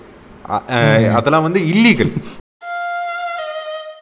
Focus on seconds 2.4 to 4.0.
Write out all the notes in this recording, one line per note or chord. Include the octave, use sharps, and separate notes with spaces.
F5
D#5